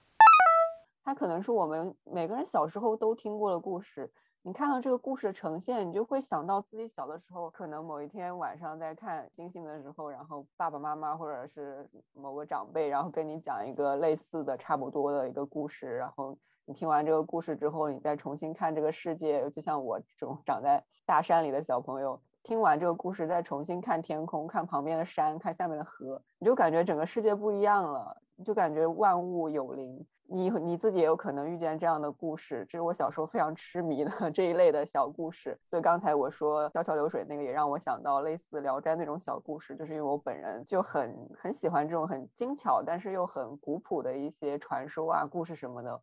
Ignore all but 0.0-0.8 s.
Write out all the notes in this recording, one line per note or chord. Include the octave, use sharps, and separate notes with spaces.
A5
E6
D#6
F#5
E5